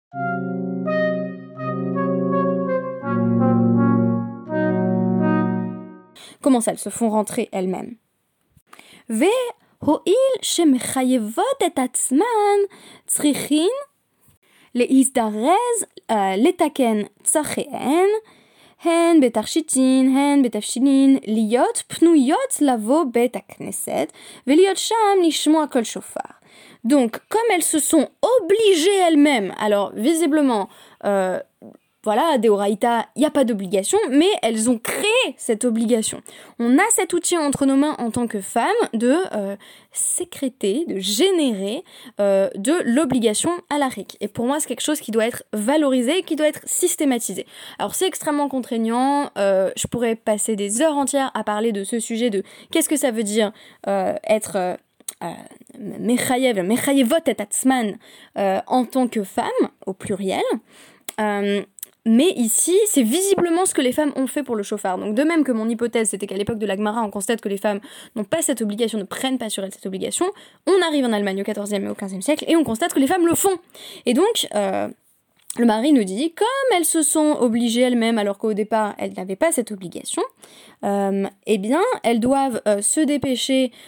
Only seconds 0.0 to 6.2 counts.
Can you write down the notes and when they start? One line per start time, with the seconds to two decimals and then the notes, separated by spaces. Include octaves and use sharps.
0.13 C3 F#3 F5
0.86 D#5
1.58 C3 F#3 D#5
1.94 C#5
2.31 C#5
2.66 C5
3.03 A#2 F#3 C#4
3.39 C4
3.74 C#4
4.47 A#2 F#3 D#4
5.19 D#4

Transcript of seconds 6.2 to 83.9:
Comment ça, elles se font rentrer elles-mêmes? Ve ho'il shemechayevot et Atzman tsrichin les isdarez euh, les taken Hen betarchitin, hen betafshilin, liot pnuyot lavo betakneset, veliot sham lishmoa kol shofar. Donc, comme elles se sont obligées elles-mêmes, alors visiblement, euh, voilà, Deoraita, il n'y a pas d'obligation, mais elles ont créé cette obligation. On a cet outil entre nos mains en tant que femmes de euh, sécréter, de générer euh, de l'obligation à la RIC. Et pour moi, c'est quelque chose qui doit être valorisé, qui doit être systématisé. Alors c'est extrêmement contraignant, euh, je pourrais passer des heures entières à parler de ce sujet, de qu'est-ce que ça veut dire être... Mechayev, Mechayevot et Atzman en tant que femme, au pluriel. mais ici, c'est visiblement ce que les femmes ont fait pour le chauffard. Donc de même que mon hypothèse, c'était qu'à l'époque de l'Agmara, on constate que les femmes n'ont pas cette obligation, ne prennent pas sur elles cette obligation, on arrive en Allemagne au XIVe et au XVe siècle, et on constate que les femmes le font. Et donc, euh, le mari nous dit, comme elles se sont obligées elles-mêmes alors qu'au départ elles n'avaient pas cette obligation, euh, eh bien elles doivent euh, se dépêcher